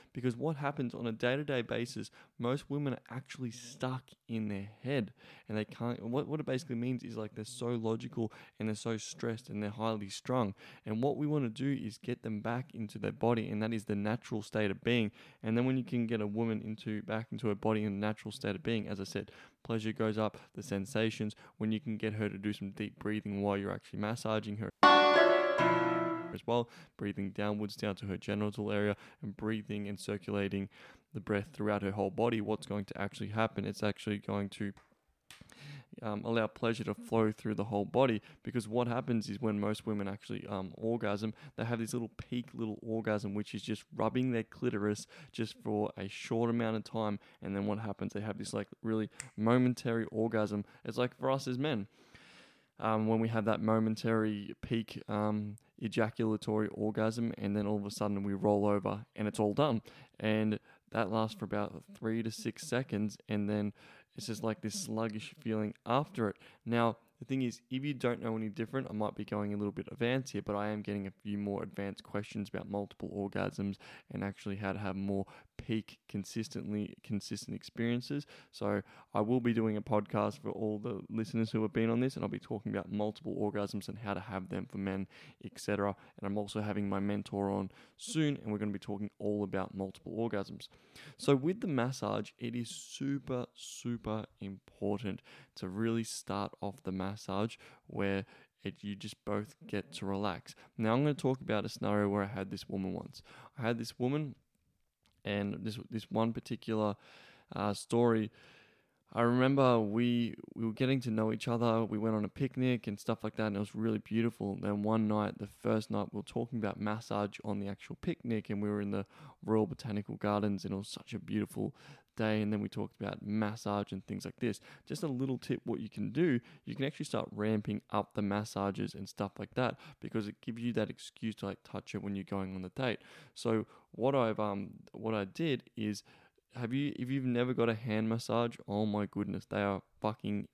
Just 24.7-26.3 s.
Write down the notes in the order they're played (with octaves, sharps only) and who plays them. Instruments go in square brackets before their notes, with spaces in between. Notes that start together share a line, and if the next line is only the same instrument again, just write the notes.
[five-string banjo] D4 F#4
[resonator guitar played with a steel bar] F4 C#5 E5
B2 F3 E4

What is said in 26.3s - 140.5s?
as well, breathing downwards down to her genital area, and breathing and circulating the breath throughout her whole body, what's going to actually happen? It's actually going to um, allow pleasure to flow through the whole body. Because what happens is when most women actually um, orgasm, they have this little peak little orgasm, which is just rubbing their clitoris just for a short amount of time. And then what happens? They have this like really momentary orgasm. It's like for us as men. Um, when we have that momentary peak um, ejaculatory orgasm, and then all of a sudden we roll over and it's all done. And that lasts for about three to six seconds, and then it's just like this sluggish feeling after it. Now, the thing is, if you don't know any different, I might be going a little bit advanced here, but I am getting a few more advanced questions about multiple orgasms and actually how to have more peak consistently consistent experiences. So I will be doing a podcast for all the listeners who have been on this, and I'll be talking about multiple orgasms and how to have them for men, etc. And I'm also having my mentor on soon, and we're going to be talking all about multiple orgasms. So with the massage, it is super super important to really start off the massage where it, you just both get to relax. Now, I'm going to talk about a scenario where I had this woman once. I had this woman and this this one particular uh, story, I remember we we were getting to know each other. We went on a picnic and stuff like that, and it was really beautiful. And then one night, the first night, we were talking about massage on the actual picnic, and we were in the Royal Botanical Gardens, and it was such a beautiful day. And then we talked about massage and things like this. Just a little tip: what you can do, you can actually start ramping up the massages and stuff like that because it gives you that excuse to like touch it when you're going on the date. So what I've um what I did is have you if you've never got a hand massage oh my goodness they are fucking